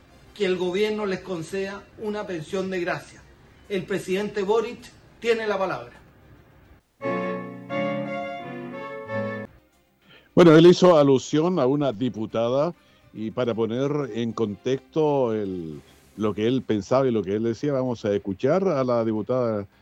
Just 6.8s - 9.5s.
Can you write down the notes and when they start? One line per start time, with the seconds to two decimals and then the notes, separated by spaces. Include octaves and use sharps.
7.01 B2 F#3 C#4 F4 A4 C#5
7.70 C#3 F3 G#3 D4 C#5 F5
8.05 C#5 F5
8.40 C#3 F#3 B3 F4
8.74 A4 C#5
9.07 A2 G#3 B3 A4 C#5